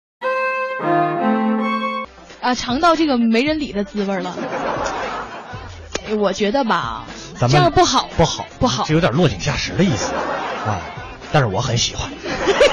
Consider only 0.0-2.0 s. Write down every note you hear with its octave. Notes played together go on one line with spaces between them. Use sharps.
C5
D#3 F4
A3 C4
C5 C#6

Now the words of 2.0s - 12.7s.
啊尝到这个没人理的滋味了。我觉得吧，这样不好，不好，不好，这有点落井下石的意思啊。但是我很喜欢，